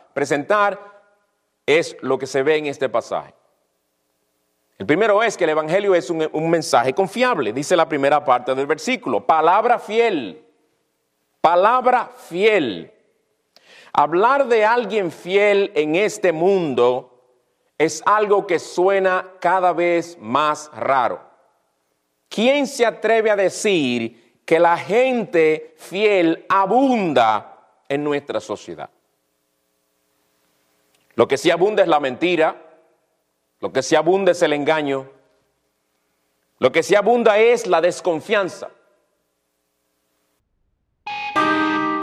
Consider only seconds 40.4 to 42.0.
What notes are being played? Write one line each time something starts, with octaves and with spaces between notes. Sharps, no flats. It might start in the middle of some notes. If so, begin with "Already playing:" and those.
C4 G#4
D3 G#3 D#4 G4 D#6 G6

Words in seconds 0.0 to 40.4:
presentar, es lo que se ve en este pasaje. El primero es que el Evangelio es un, mensaje confiable, dice la primera parte del versículo. Palabra fiel, palabra fiel. Hablar de alguien fiel en este mundo es algo que suena cada vez más raro. ¿Quién se atreve a decir que la gente fiel abunda en nuestra sociedad? Lo que sí abunda es la mentira, lo que sí abunda es el engaño, lo que sí abunda es la desconfianza.